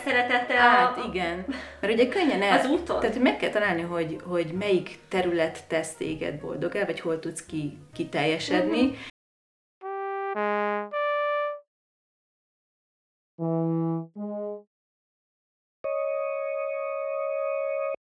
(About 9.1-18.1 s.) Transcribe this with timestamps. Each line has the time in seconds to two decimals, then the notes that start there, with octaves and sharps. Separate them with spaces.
9.84 G4
10.35 G#3
10.93 D5
13.40 E3
14.17 G#3
15.84 C#5 D#5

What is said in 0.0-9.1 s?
szeretete. Hát a... igen, mert ugye könnyen el... Az úton. Tehát meg kell találni, hogy, hogy melyik terület tesz téged boldog el, vagy hol tudsz ki, kiteljesedni, uh-huh.